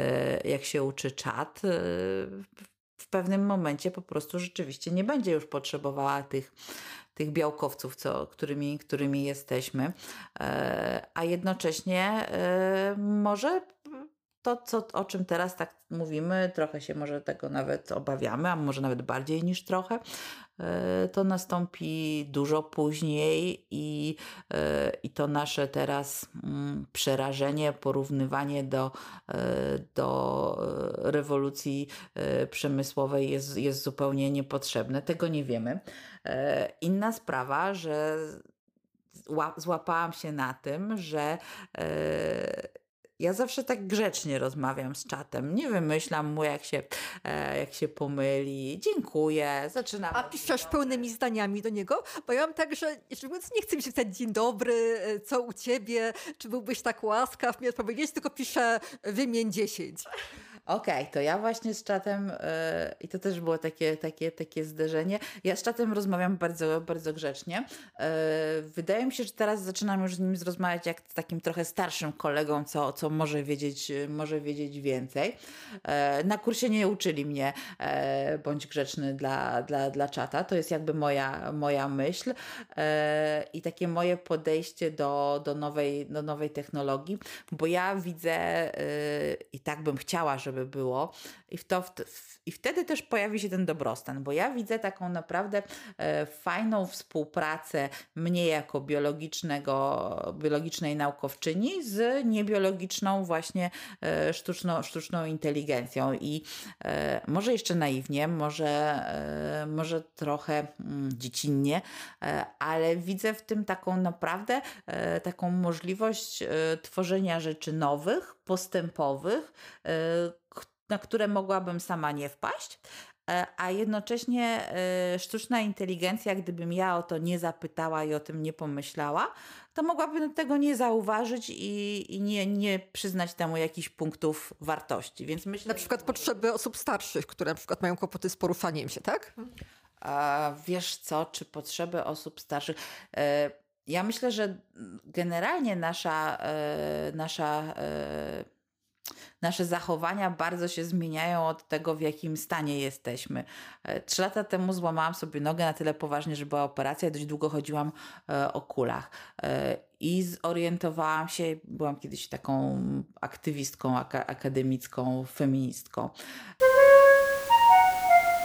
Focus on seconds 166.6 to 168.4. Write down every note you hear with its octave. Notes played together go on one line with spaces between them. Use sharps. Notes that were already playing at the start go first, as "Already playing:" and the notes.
C5
C#5
A#5
F#5
F5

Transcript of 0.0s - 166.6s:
jak się uczy czat, pewnym momencie po prostu rzeczywiście nie będzie już potrzebowała tych, tych białkowców, co, którymi, którymi jesteśmy, e, a jednocześnie e, może to, co, o czym teraz tak mówimy, trochę się może tego nawet obawiamy, a może nawet bardziej niż trochę, to nastąpi dużo później i, e, i to nasze teraz mm, przerażenie, porównywanie do, e, do rewolucji przemysłowej jest, jest zupełnie niepotrzebne. Tego nie wiemy. Inna sprawa, że złapałam się na tym, że ja zawsze tak grzecznie rozmawiam z czatem. Nie wymyślam mu, jak się, e, jak się pomyli. Dziękuję. Zaczynam. A piszesz pełnymi zdaniami do niego? Bo ja mam tak, że mówiąc, nie chcę mi się pisać dzień dobry, e, co u ciebie, czy byłbyś tak łaskaw mi odpowiedzieć, tylko piszę wymień 10. Okej, okay, to ja właśnie z czatem yy, i to też było takie, takie, takie zderzenie. Ja z czatem rozmawiam bardzo, bardzo grzecznie. Yy, wydaje mi się, że teraz zaczynam już z nim rozmawiać jak z takim trochę starszym kolegą, co, co może wiedzieć, może wiedzieć więcej. Yy, na kursie nie uczyli mnie bądź grzeczny dla, dla, dla czata. To jest jakby moja, moja myśl i takie moje podejście do, do, nowej, do nowej technologii, bo ja widzę i tak bym chciała, żeby żeby było. I, w to, w, I wtedy też pojawi się ten dobrostan, bo ja widzę taką naprawdę e, fajną współpracę mnie jako biologicznego, biologicznej naukowczyni z niebiologiczną właśnie e, sztuczną, sztuczną inteligencją. I e, może jeszcze naiwnie, może, może trochę mm, dziecinnie, ale widzę w tym taką naprawdę taką możliwość tworzenia rzeczy nowych, postępowych, na które mogłabym sama nie wpaść, e, a jednocześnie e, sztuczna inteligencja, gdybym ja o to nie zapytała i o tym nie pomyślała, to mogłabym tego nie zauważyć i, i nie, nie przyznać temu jakichś punktów wartości. Więc myślę, na przykład potrzeby osób starszych, które na przykład mają kłopoty z poruszaniem się, tak? A wiesz co, czy potrzeby osób starszych. E, ja myślę, że generalnie nasza, nasza nasze zachowania bardzo się zmieniają od tego, w jakim stanie jesteśmy. E, trzy lata temu złamałam sobie nogę na tyle poważnie, że była operacja, dość długo chodziłam e, o kulach. E, I zorientowałam się, byłam kiedyś taką aktywistką akademicką, feministką,